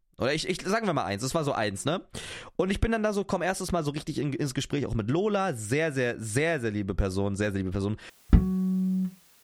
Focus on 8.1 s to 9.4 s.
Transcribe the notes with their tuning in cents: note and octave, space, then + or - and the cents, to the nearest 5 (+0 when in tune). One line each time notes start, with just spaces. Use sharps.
F#3 +15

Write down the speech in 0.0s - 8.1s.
Oder ich, ich sagen wir mal eins, das war so eins, ne? Und ich bin dann da so, komm erstes Mal so richtig in, ins Gespräch, auch mit Lola, sehr, sehr, sehr, sehr liebe Person, sehr, sehr liebe Person.